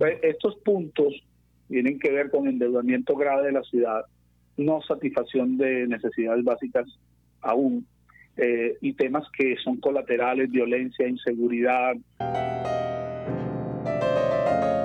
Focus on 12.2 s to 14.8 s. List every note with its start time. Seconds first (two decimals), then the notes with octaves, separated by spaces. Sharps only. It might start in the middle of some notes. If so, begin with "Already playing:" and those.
Already playing: E1 E2 B2 G3 F5 G5
12.35 E5 F#5
12.65 D#5 F5
13.26 E1 D2 C3 F3
13.86 D5 E5
14.01 C5 D5
14.16 C#5 D#5
14.31 D5 E5
14.46 F2 C#3 F3 A3 D#5 F5
14.62 C#5 D#5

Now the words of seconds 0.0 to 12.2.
Pues, estos puntos tienen que ver con endeudamiento grave de la ciudad, no satisfacción de necesidades básicas aún, eh, y temas que son colaterales, violencia, inseguridad,